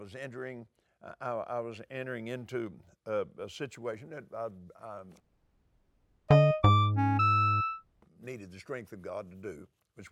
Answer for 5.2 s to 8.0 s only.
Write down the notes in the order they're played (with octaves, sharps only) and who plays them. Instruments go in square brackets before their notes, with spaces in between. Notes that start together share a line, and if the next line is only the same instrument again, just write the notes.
[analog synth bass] D3 [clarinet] D#5
[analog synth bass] G#2 [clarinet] D6
[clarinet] C#4
E6